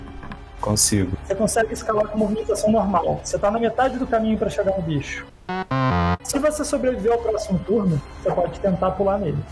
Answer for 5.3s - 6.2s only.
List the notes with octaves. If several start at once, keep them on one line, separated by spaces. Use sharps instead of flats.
F#3
C3
F2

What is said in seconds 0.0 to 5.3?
Consigo. Você consegue escalar com movimentação normal. Você tá na metade do caminho pra chegar no bicho.